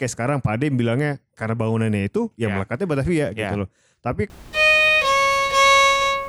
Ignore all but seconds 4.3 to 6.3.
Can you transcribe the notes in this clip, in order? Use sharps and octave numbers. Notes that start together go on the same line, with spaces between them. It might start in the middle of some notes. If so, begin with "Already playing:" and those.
D#5
C#5
C#5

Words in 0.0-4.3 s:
kayak sekarang Pak Ade bilangnya karena bangunannya itu ya Ya. melekatnya Batavia gitu Ya. loh. Tapi